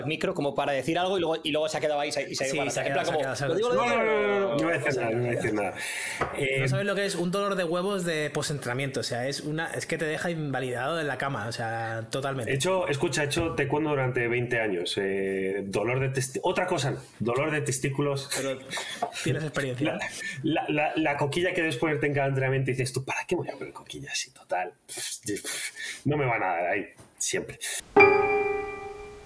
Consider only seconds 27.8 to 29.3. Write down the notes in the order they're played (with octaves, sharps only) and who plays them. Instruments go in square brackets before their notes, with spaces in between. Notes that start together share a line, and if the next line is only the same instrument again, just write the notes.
[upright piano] G4 D7 [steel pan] G#4